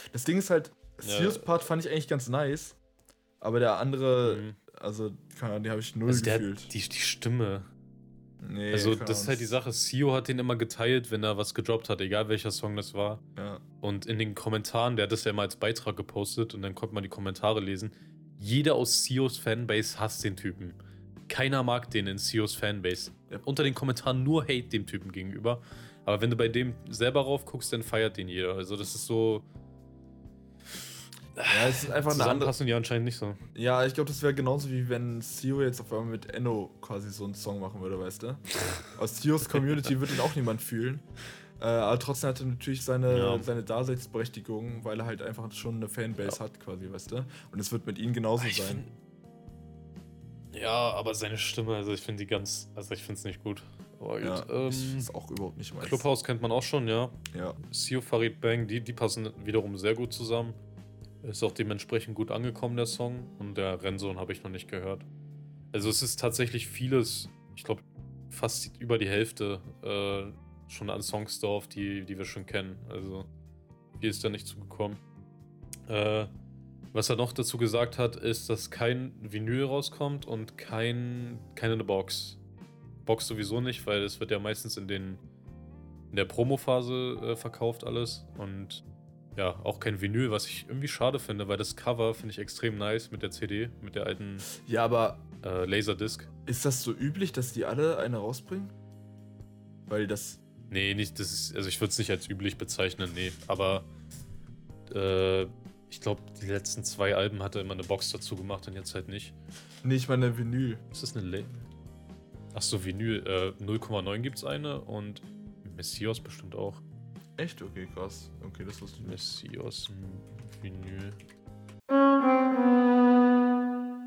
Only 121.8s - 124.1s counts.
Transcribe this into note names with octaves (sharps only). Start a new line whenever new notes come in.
C#4
C4
B3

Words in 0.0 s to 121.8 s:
Das Ding ist halt, Ja. Sears Part fand ich eigentlich ganz nice. Aber der andere, Mhm. also, keine Ahnung, den habe ich null Also der gefühlt. hat die, die Stimme. nee, Also, keine das ist halt die Sache. Sio hat den immer geteilt, wenn er was gedroppt hat, egal welcher Song das war. Ja. Und in den Kommentaren, der hat das ja immer als Beitrag gepostet und dann konnte man die Kommentare lesen. Jeder aus Sios Fanbase hasst den Typen. Keiner mag den in Sios Fanbase. Ja. Unter den Kommentaren nur Hate dem Typen gegenüber. Aber wenn du bei dem selber rauf guckst, dann feiert den jeder. Also das ist so. ja, es ist einfach eine andere. Zusammenpassen die anscheinend nicht so. Ja, ich glaube, das wäre genauso wie wenn Sio jetzt auf einmal mit Enno quasi so einen Song machen würde, weißt du? Aus Sios Community wird ihn auch niemand fühlen. Äh, aber trotzdem hat er natürlich seine, Ja. seine Daseinsberechtigung, weil er halt einfach schon eine Fanbase hat, quasi, weißt du? Und es wird mit ihm genauso Ich sein. find- Ja, aber seine Stimme, also ich finde die ganz. Also ich finde es nicht gut. Aber gut. Ja, ähm, ich ist auch überhaupt nicht meins. Clubhouse kennt man auch schon, ja. Ja. Sio Farid Bang, die, die passen wiederum sehr gut zusammen. Ist auch dementsprechend gut angekommen, der Song. Und der Rennsohn habe ich noch nicht gehört. Also es ist tatsächlich vieles, ich glaube fast über die Hälfte äh, schon an Songs drauf, die, die wir schon kennen. Also viel ist da nicht zugekommen. Äh, was er noch dazu gesagt hat, ist, dass kein Vinyl rauskommt und kein, keine Box. Box sowieso nicht, weil es wird ja meistens in den in der Promophase äh, verkauft alles und ja, auch kein Vinyl, was ich irgendwie schade finde, weil das Cover finde ich extrem nice mit der CD, mit der alten Ja, aber äh, Laserdisc. ist das so üblich, dass die alle eine rausbringen? Weil das. Nee, nicht, das ist, also ich würde es nicht als üblich bezeichnen, nee, aber äh, ich glaube, die letzten zwei Alben hat er immer eine Box dazu gemacht und jetzt halt nicht. Nee, ich meine Vinyl. Ist das eine Le Achso, Vinyl, äh, 0,9 gibt's eine und Messios bestimmt auch. Echt? Okay, krass. Okay, das wusste ich nicht. Messios Vinyl.